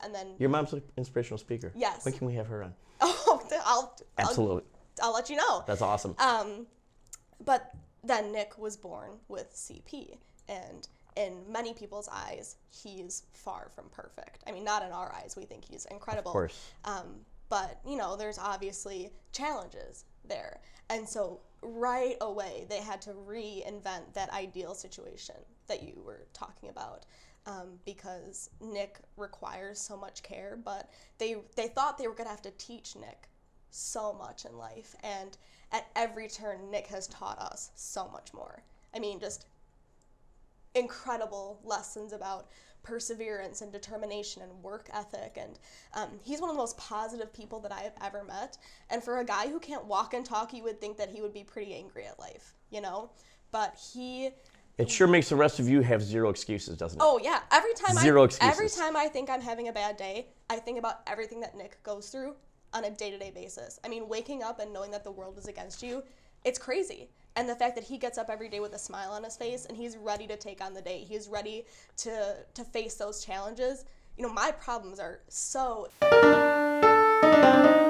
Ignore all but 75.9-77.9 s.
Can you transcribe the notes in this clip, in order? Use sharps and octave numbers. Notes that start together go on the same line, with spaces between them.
D5
A#4
D4
D4
A4
D#4
D4
C4
D4
D#4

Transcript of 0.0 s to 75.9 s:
And then, your mom's an inspirational speaker Yes. when can we have her on oh, I'll, I'll, absolutely I'll let you know. that's awesome Um, but then Nick was born with CP, and in many people's eyes, he's far from perfect. I mean, not in our eyes. We think he's incredible. of course Um, but you know, there's obviously challenges there, and so right away they had to reinvent that ideal situation that you were talking about. Um, because Nick requires so much care, but they they thought they were gonna have to teach Nick so much in life, and at every turn, Nick has taught us so much more. I mean, just incredible lessons about perseverance and determination and work ethic. And um, he's one of the most positive people that I have ever met. And for a guy who can't walk and talk, you would think that he would be pretty angry at life, you know? But he. it sure makes the rest of you have zero excuses doesn't it Oh yeah! Every time Zero I excuses. every time I think I'm having a bad day, I think about everything that Nick goes through on a day-to-day basis. I mean, waking up and knowing that the world is against you, it's crazy. And the fact that he gets up every day with a smile on his face and he's ready to take on the day. He's ready to to face those challenges. You know, my problems are so